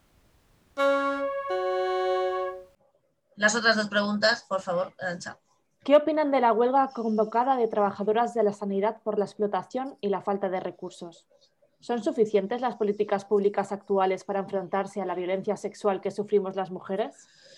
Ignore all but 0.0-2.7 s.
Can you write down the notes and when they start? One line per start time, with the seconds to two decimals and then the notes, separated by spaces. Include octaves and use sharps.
0.78 C#4 C#5
1.50 F#4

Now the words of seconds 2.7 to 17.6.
Las otras dos preguntas, por favor, Arancha. ¿Qué opinan de la huelga convocada de trabajadoras de la sanidad por la explotación y la falta de recursos? ¿Son suficientes las políticas públicas actuales para enfrentarse a la violencia sexual que sufrimos las mujeres?